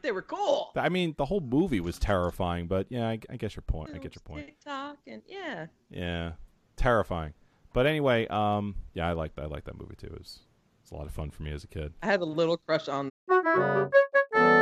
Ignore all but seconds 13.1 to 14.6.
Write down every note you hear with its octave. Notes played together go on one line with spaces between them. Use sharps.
F#4
E4
F#2 C#3 G3 B3 F#4
G4
C#5
C#5
F#2 E3 G3 B3 A4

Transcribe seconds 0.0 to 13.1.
they were cool. I mean, the whole movie was terrifying, but yeah, I, I get your point. I get your point. TikTok and yeah. Yeah. Terrifying. But anyway, um yeah, I like I like that movie too. It was a lot of fun for me as a kid. I had a little crush on